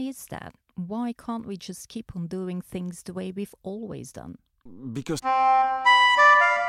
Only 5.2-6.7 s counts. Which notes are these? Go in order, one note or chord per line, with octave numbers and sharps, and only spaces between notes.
C4
B5
D5
F5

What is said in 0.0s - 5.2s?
is that? why can't we just keep on doing things the way we've always done? Because